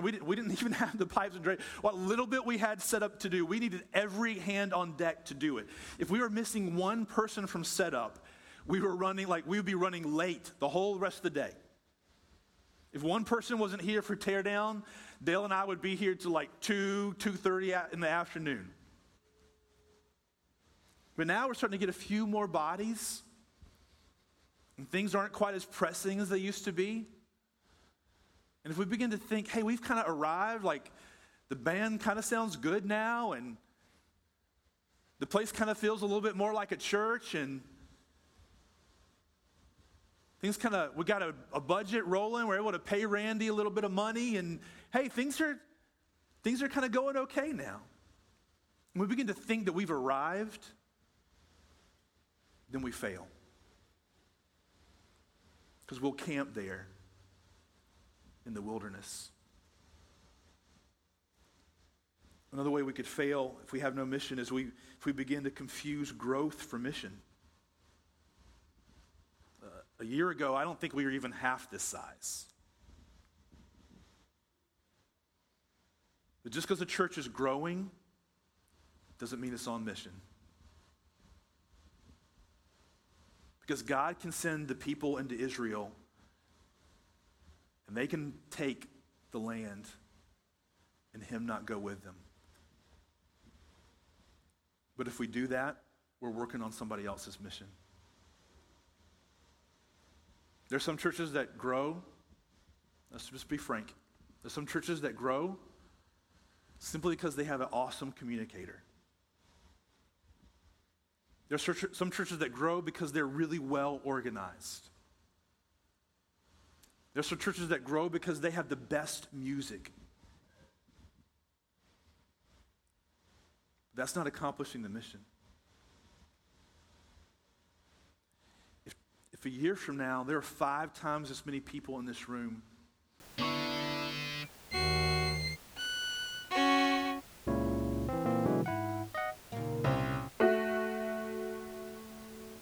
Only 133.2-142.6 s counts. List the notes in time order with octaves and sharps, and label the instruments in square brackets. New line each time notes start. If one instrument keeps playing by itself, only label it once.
[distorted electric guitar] D3 [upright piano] B3 C#6 [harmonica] D4 E4
[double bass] D#2 [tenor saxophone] F#4 [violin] C7
[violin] F#6
C#4 F#4
[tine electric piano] C#2 A#2 C#3 E4 C#5
E3 C4
A#2 E3 A#3 C4
B2 D3 E3 F#3 G#3
G#2 E4 F#5
D#5 F#5
[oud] D#2 A#3 [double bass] A#2 C#3
[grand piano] C2 [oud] C#4 C5
[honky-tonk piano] A3 F#4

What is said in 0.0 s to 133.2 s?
And we didn't, we didn't even have the pipes and drape. What little bit we had set up to do, we needed every hand on deck to do it. If we were missing one person from setup, we were running like we would be running late the whole rest of the day. If one person wasn't here for teardown, Dale and I would be here till like 2, 2.30 in the afternoon. But now we're starting to get a few more bodies. And things aren't quite as pressing as they used to be. And if we begin to think, hey, we've kind of arrived, like the band kind of sounds good now, and the place kind of feels a little bit more like a church, and things kind of, we got a, a, budget rolling, we're able to pay Randy a little bit of money, and hey, things are, things are kind of going okay now. When we begin to think that we've arrived, then we fail because we'll camp there in the wilderness. Another way we could fail if we have no mission is we, if we begin to confuse growth for mission. Uh, a year ago, I don't think we were even half this size. But just because the church is growing doesn't mean it's on mission. Because God can send the people into Israel and they can take the land and Him not go with them. But if we do that, we're working on somebody else's mission. There's some churches that grow. Let's just be frank. There's some churches that grow simply because they have an awesome communicator. There's some churches that grow because they're really well organized. There's some churches that grow because they have the best music. That's not accomplishing the mission. If, if a year from now there are five times as many people in this room,